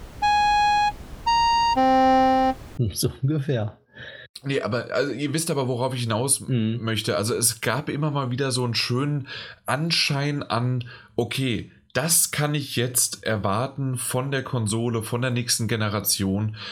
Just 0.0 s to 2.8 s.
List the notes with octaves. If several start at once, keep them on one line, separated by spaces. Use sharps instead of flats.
G#5
A#5
C4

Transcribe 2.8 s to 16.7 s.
so ungefähr. Nee, aber also ihr wisst aber, worauf ich hinaus mhm. möchte. Also es gab immer mal wieder so einen schönen Anschein an, okay, das kann ich jetzt erwarten von der Konsole, von der nächsten Generation.